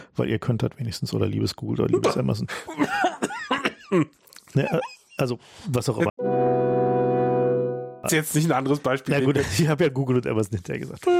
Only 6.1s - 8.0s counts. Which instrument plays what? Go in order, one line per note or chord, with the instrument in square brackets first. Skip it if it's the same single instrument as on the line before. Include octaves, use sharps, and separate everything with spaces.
[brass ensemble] C3 G3 B3 E4 F#4 B4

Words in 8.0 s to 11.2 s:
Jetzt, jetzt nicht ein anderes Beispiel. Ja gut, ich habe ja Google und Amazon hinterher gesagt.